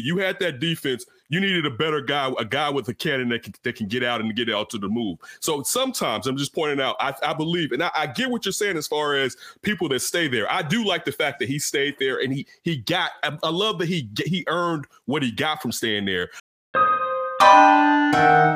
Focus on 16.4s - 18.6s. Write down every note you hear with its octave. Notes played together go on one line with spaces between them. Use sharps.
C5 D#6
D5 D#5 G5 B5 C6 D6
D4 A5
D#3 E5 F#5 G5